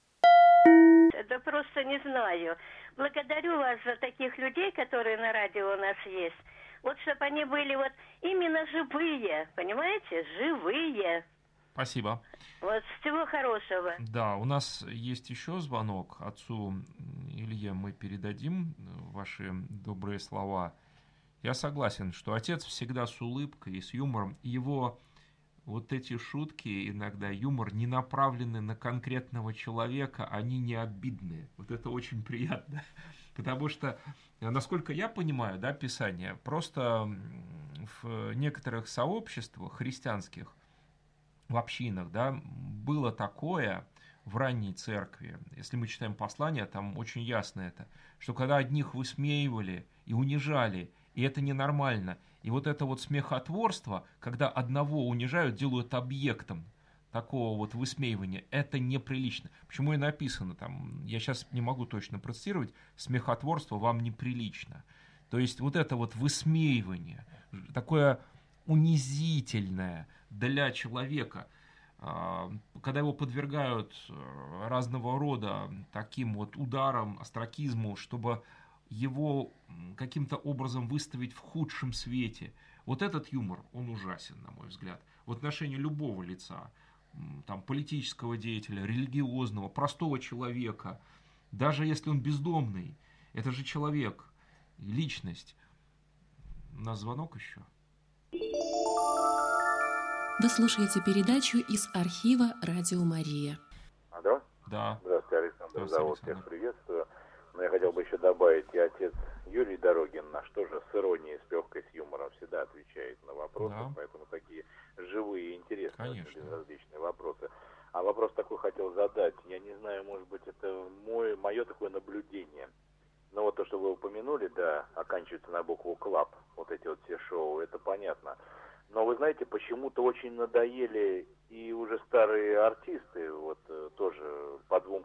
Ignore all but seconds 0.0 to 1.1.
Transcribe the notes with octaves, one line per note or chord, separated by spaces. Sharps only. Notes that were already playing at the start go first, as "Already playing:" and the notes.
F5
E4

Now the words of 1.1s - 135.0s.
Это просто не знаю. Благодарю вас за таких людей, которые на радио у нас есть. Вот чтобы они были вот именно живые, понимаете, живые. Спасибо. Вот всего хорошего. Да, у нас есть еще звонок. Отцу Илье мы передадим э, ваши добрые слова. Я согласен, что отец всегда с улыбкой и с юмором. Его вот эти шутки, иногда юмор, не направлены на конкретного человека, они не обидные. Вот это очень приятно. Потому что, э, насколько я понимаю, да, Писание, просто в некоторых сообществах христианских, в общинах, да, было такое в ранней церкви, если мы читаем послания, там очень ясно это, что когда одних высмеивали и унижали, и это ненормально, и вот это вот смехотворство, когда одного унижают, делают объектом такого вот высмеивания, это неприлично. Почему и написано там, я сейчас не могу точно процитировать, смехотворство вам неприлично. То есть вот это вот высмеивание, такое унизительное для человека, а, когда его подвергают э, разного рода таким вот ударам, астракизму, чтобы его каким-то образом выставить в худшем свете. Вот этот юмор, он ужасен, на мой взгляд, в отношении любого лица, там, политического деятеля, религиозного, простого человека, даже если он бездомный, это же человек, личность. У нас звонок еще. Вы слушаете передачу из архива «Радио Мария». Алло? Да. Здравствуйте, Александр Здравствуйте, Александр. всех приветствую. Но я хотел бы еще добавить, и отец Юрий Дорогин наш тоже с иронией, с легкой, с юмором всегда отвечает на вопросы, Да. поэтому такие живые интересные, Конечно. безразличные вопросы. А вопрос такой хотел задать, я не знаю, может быть, это мой, мое такое наблюдение. Но вот то, что вы упомянули, да, оканчивается на букву КЛАП, вот эти вот все шоу, это понятно. Но вы знаете, почему-то очень надоели и уже старые артисты, вот э, тоже по двум